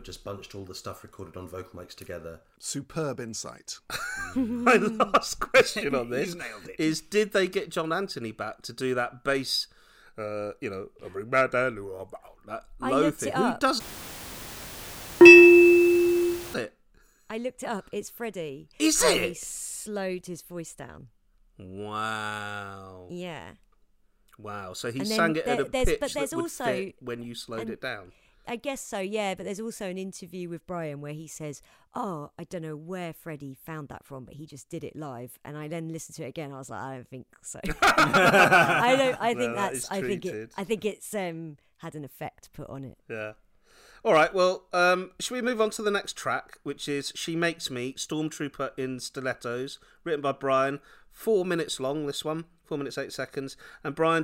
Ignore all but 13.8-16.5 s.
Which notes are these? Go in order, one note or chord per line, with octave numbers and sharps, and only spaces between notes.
F4 E7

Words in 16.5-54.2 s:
it? I looked it up. It's Freddie. Is and He slowed his voice down. Wow, Yeah. wow. So he And sang it at a pitch but there's that would also- fit when you slowed and- it down. I guess so, yeah. But there's also an interview with Brian where he says, "Oh, I don't know where Freddie found that from, but he just did it live." And I then listened to it again. I was like, "I don't think so. I don't. I think No, that that's. I think it. I think it's um had an effect put on it." Yeah. All right. Well, um, should we move on to the next track, which is "She Makes Me" Stormtrooper in stilettos, written by Brian. Four minutes long. This one, four minutes eight seconds, and Brian